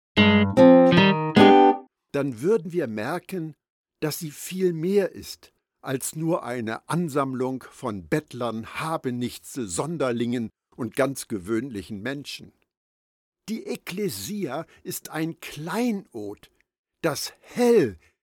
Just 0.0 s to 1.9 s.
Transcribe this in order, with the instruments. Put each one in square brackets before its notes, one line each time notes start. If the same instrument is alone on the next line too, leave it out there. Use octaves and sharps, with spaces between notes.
[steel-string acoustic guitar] G2 [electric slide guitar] G#3
[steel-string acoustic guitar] F3 C4
[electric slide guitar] F3
[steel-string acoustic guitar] D#3 [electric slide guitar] G3
[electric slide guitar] G#3 [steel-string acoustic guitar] B3 D4 G4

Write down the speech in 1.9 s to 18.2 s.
dann würden wir merken, dass sie viel mehr ist als nur eine Ansammlung von Bettlern, Habenichtse, Sonderlingen und ganz gewöhnlichen Menschen. Die Ekklesia ist ein Kleinod, das hell